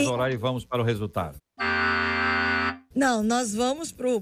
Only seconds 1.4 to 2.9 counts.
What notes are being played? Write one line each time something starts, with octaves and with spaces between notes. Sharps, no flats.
F2 A#3 C4 G4 F#6 G6